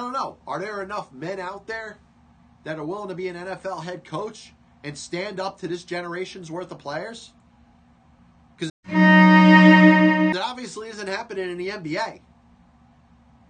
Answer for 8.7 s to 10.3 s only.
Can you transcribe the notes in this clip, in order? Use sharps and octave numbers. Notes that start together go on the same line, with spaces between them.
F#3 D#4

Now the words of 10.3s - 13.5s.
it obviously isn't happening in the NBA.